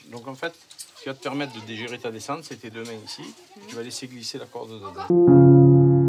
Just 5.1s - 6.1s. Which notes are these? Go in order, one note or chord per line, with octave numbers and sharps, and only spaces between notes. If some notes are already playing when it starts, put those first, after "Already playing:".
Already playing: F3
C#3